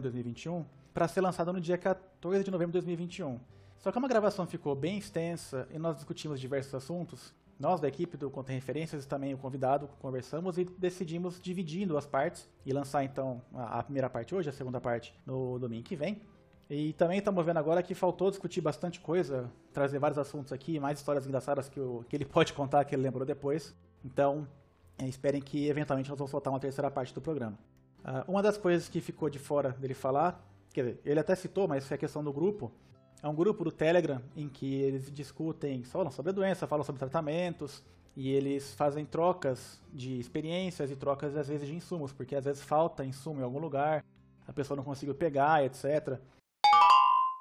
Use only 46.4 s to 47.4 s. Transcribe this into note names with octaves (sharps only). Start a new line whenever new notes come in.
G#5
D6
B5
C6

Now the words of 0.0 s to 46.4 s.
de 2021, para ser lançado no dia 14 de novembro de 2021. Só que uma gravação ficou bem extensa e nós discutimos diversos assuntos. Nós, da equipe do Contém Referências e também o convidado, conversamos e decidimos dividindo as partes e lançar então a, a primeira parte hoje, a segunda parte no domingo que vem. E também estamos vendo agora que faltou discutir bastante coisa, trazer vários assuntos aqui, mais histórias engraçadas que, que ele pode contar, que ele lembrou depois. Então, esperem que eventualmente nós vamos soltar uma terceira parte do programa. Uh, uma das coisas que ficou de fora dele falar quer dizer, ele até citou, mas é a questão do grupo. É um grupo do Telegram em que eles discutem, falam sobre a doença, falam sobre tratamentos, e eles fazem trocas de experiências e trocas às vezes de insumos, porque às vezes falta insumo em algum lugar, a pessoa não conseguiu pegar, etc.